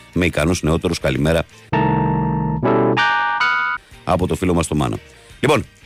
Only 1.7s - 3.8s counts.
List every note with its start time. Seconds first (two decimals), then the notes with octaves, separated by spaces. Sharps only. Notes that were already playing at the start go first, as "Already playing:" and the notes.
1.72 C2 D#3 A3 A5 A#5
2.63 B2 G3 C#4 E4 G4 A4
2.97 G#5 A#5 D6 F#6 G6
3.40 B5 D#6 F6 F#6 C#7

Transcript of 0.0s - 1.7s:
με ικανούς νεότερους. Καλημέρα